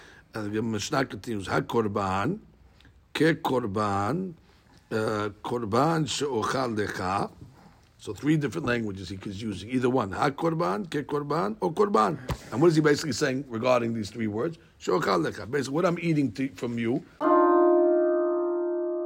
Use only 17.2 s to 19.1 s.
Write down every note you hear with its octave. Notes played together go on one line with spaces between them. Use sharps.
D4 D#4 F4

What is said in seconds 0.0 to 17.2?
And the Mishnah continues, ha-korban, ke-korban, uh, korban she'ochal lecha. So three different languages he is using. Either one, ha-korban, ke-korban, or korban. And what is he basically saying regarding these three words? She'ochal lecha. Basically, what I'm eating to, from you